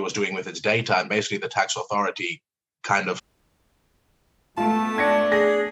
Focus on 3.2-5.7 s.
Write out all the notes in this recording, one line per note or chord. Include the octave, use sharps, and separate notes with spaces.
A3 B3 F4 A5
D4 G#6 A#6 C#7
G#4 A#6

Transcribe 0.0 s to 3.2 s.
was doing with its data. And basically, the tax authority kind of